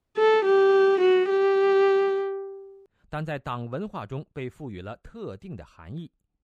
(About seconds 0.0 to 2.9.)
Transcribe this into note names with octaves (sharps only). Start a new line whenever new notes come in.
A4
G4
F#4
G4